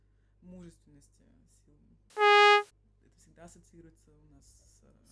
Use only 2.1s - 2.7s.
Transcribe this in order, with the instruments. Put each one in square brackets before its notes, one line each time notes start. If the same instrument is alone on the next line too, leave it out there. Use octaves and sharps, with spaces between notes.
[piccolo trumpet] G#4